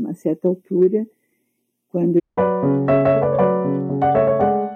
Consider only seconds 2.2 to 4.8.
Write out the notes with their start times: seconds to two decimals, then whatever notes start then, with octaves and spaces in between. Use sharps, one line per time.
2.37 F#3 B4 D5
2.63 C#3
2.88 C#3 C#5 E5
3.05 C#5 E5
3.14 A3
3.22 B4 D5
3.32 C#5
3.39 F#3 B4 D5
3.64 C#3
3.89 C#3
4.02 D5 F#5
4.14 A3 C#5 E5
4.27 C#5 E5
4.40 G#3 D5 F#5